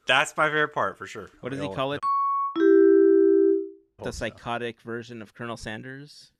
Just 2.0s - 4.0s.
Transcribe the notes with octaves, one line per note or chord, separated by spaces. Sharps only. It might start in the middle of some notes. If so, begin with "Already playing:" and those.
C#6
E4 G4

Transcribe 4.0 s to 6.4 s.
whole The stuff. psychotic version of Colonel Sanders.